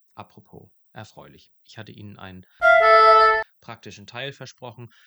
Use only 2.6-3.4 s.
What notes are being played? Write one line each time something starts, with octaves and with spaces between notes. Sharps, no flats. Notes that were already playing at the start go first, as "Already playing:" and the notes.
E5 F5
A4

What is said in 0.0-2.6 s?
Apropos erfreulich. Ich hatte Ihnen einen